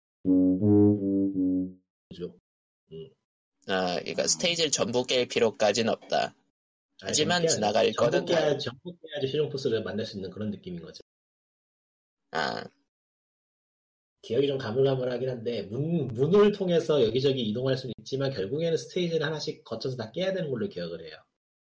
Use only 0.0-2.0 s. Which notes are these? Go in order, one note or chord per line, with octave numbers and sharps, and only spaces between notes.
F#2
G#2
G2
F#2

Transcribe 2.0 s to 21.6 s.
구조. 아, 그러니까 스테이지를 전부 깰 필요까지는 없다. 아니, 하지만 전부 깨야- 지나갈 전부 거는 깨야, 전부 깨야지 최종 보스를 만날 수 있는 그런 느낌인 거죠. 아, 기억이 좀 가물가물하긴 한데 문 문을 통해서 여기저기 이동할 수는 있지만 결국에는 스테이지를 하나씩 거쳐서 다 깨야 되는 걸로 기억을 해요.